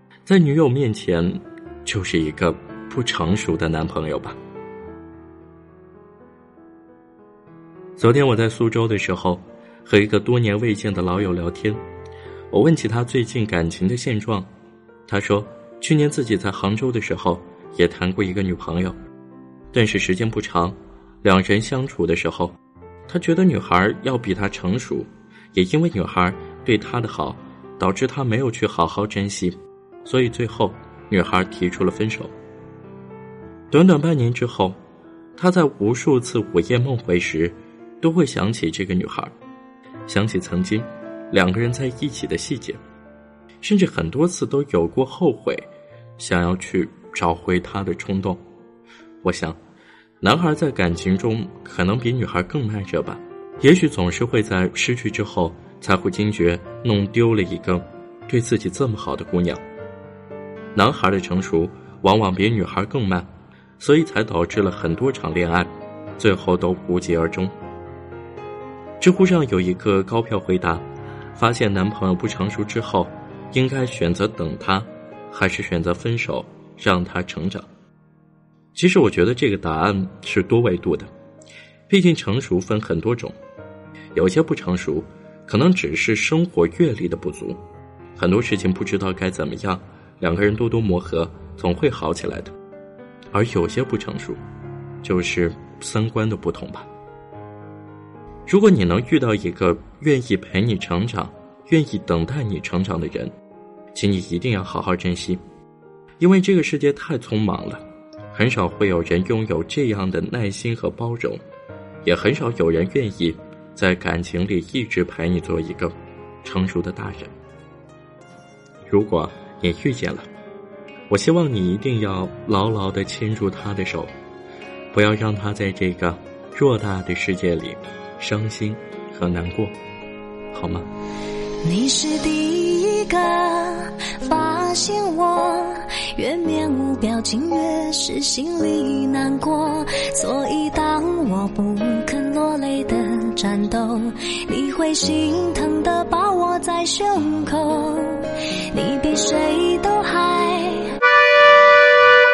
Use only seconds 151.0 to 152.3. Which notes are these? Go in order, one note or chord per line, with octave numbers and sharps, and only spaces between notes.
B4 D5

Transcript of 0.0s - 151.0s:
在女友面前就是一个不成熟的男朋友吧。昨天我在苏州的时候，和一个多年未见的老友聊天，我问起他最近感情的现状，他说，去年自己在杭州的时候也谈过一个女朋友，但是时间不长，两人相处的时候，他觉得女孩要比他成熟，也因为女孩对他的好，导致他没有去好好珍惜，所以最后女孩提出了分手。短短半年之后，他在无数次午夜梦回时。都会想起这个女孩，想起曾经两个人在一起的细节，甚至很多次都有过后悔，想要去找回她的冲动。我想，男孩在感情中可能比女孩更慢热吧，也许总是会在失去之后才会惊觉弄丢了一个对自己这么好的姑娘。男孩的成熟往往比女孩更慢，所以才导致了很多场恋爱最后都无疾而终。知乎上有一个高票回答：发现男朋友不成熟之后，应该选择等他，还是选择分手让他成长？其实我觉得这个答案是多维度的，毕竟成熟分很多种，有些不成熟，可能只是生活阅历的不足，很多事情不知道该怎么样，两个人多多磨合，总会好起来的。而有些不成熟，就是三观的不同吧。如果你能遇到一个愿意陪你成长、愿意等待你成长的人，请你一定要好好珍惜，因为这个世界太匆忙了。很少会有人拥有这样的耐心和包容，也很少有人愿意在感情里一直陪你做一个成熟的大人。如果你遇见了，我希望你一定要牢牢的牵住他的手，不要让他在这个偌大的世界里伤心和难过，好吗？你是第一个发现我。越面无表情，越是心里难过。所以当我不肯落泪的战斗，你会心疼的抱我在胸口。你比谁都还